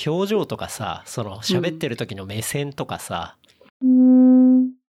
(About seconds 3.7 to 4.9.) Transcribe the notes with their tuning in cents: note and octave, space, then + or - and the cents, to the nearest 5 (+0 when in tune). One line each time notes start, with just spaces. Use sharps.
C4 -45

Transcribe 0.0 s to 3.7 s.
表情とかさ、その喋ってる時の目線とかさ、